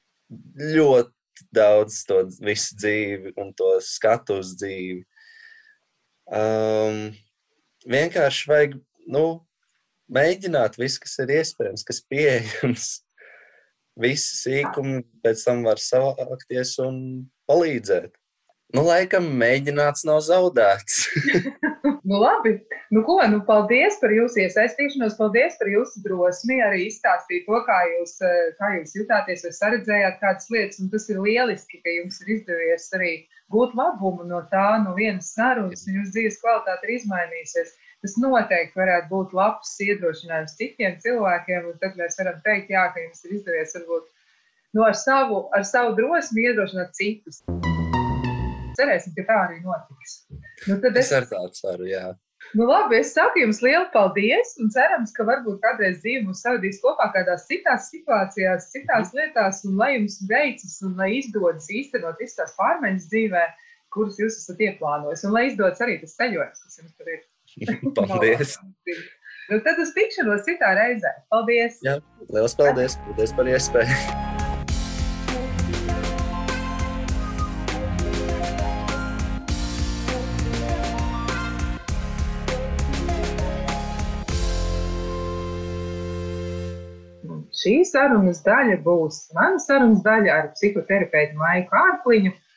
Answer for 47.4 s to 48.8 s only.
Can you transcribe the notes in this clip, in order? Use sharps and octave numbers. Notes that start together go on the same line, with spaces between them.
F2
E2 B5
E2
B2 A#5
C#2
B2 A5
B1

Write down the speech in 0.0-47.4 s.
ļoti daudz to visu dzīvi un to skatu uz dzīvi. Um, vienkārši vajag nu, mēģināt visu, kas ir iespējams, kas pieejams. Visi sīkumi pēc tam var savākties un palīdzēt. Nu, laikam, mēģināts nav zaudēts. nu, labi. Nu, ko, nu, paldies par jūsu iesaistīšanos, paldies par jūsu drosmi arī izstāstīt to, kā jūs, eh, kā jūs jutāties vai saredzējāt kādas lietas. Un tas ir lieliski, ka jums ir izdevies arī gūt labumu no tā, no vienas sarunas, un jūsu dzīves kvalitāte ir izmainījusies. Tas noteikti varētu būt labs iedrošinājums citiem cilvēkiem, un tad mēs varam teikt, jā, ka jums ir izdevies varbūt nu, ar, savu, ar savu drosmi iedrošināt citus.